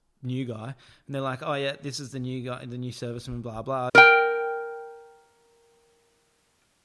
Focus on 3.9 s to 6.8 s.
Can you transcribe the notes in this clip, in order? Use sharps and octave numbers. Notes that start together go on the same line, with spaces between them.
A#4 G5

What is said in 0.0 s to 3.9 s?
new guy, and they're like, "Oh yeah, this is the new guy, the new serviceman, blah blah.